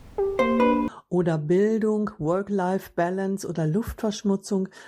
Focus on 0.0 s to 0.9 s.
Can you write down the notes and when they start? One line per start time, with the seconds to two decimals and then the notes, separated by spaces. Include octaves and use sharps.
0.18 G4
0.39 A#3 C5
0.60 D4 B4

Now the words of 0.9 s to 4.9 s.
oder Bildung, Work-Life-Balance oder Luftverschmutzung,